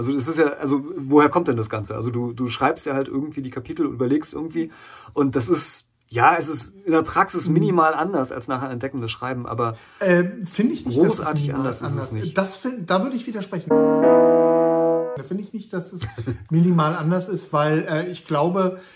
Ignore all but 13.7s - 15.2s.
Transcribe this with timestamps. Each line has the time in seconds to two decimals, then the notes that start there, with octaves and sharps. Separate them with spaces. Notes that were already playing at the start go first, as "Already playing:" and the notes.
Already playing: D#3 A#3 C#4
14.02 E3 B3 D#4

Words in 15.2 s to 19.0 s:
Da finde ich nicht, dass es minimal anders ist, weil äh, ich glaube,